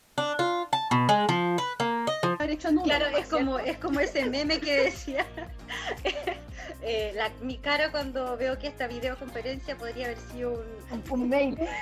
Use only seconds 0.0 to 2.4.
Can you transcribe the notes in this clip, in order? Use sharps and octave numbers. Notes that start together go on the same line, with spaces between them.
D4
F4
A5
B2
G#3
F3
B4
A#3
D#5
F3